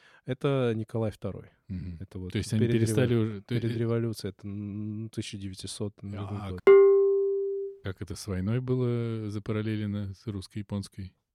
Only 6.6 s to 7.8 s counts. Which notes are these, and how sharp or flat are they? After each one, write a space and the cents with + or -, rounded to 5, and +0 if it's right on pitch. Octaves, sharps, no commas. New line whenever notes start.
G4 +10